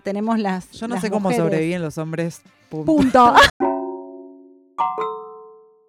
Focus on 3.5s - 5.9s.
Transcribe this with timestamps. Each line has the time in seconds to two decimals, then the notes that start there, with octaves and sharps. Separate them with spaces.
3.60 C#4 F4 F#4 C#5 E5 A#5
4.79 F#5 A#5 C6 D6
4.98 A4 C6 D#6 E6